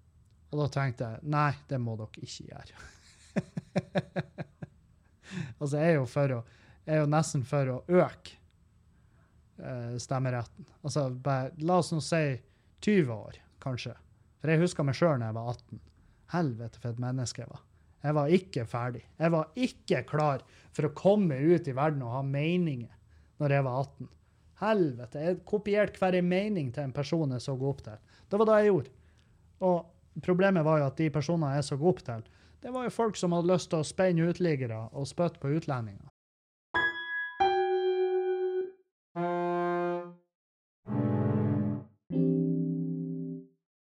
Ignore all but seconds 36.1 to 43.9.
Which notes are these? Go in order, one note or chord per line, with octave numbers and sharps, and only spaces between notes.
B5 G#6
F#4 G5
F3
G#2 B2 D3 G#3 A3
E3 F3 C4 D4 G4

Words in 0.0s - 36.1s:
og da tenkte jeg nei, det må dere ikke gjøre. altså, jeg er jo for å jeg er jo nesten for å øke eh, stemmeretten. Altså, bare, la oss nå si 20 år, kanskje. For jeg husker meg sjøl da jeg var 18. Helvete for et menneske jeg var. Jeg var ikke ferdig. Jeg var ikke klar for å komme ut i verden og ha meninger når jeg var 18. Helvete. Jeg kopierte hver mening til en person jeg så opp til. Det var det jeg gjorde. Og Problemet var jo at de personene jeg så opp til, det var jo folk som hadde lyst til å spenne uteliggere og spytte på utlendinger.